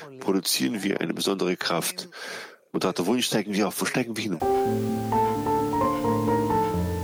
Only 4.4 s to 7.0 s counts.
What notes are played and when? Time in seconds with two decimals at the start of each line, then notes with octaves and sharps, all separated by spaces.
4.42 C4 G4 G5
4.65 A2
4.89 A2
5.12 A#3 A4 A5
5.35 D3
5.46 A4 A5
5.59 D3
5.73 A#5
5.81 A#3 C5 C6
6.04 A2 A#4 A#5
6.27 D#4 A#4 A#5
6.50 F3 A4 A5
6.73 F2